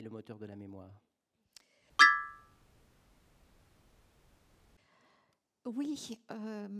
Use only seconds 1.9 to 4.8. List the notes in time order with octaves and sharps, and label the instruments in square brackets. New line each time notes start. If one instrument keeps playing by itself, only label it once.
[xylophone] D6 E6 G#6 A6 B6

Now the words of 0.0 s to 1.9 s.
le moteur de la mémoire.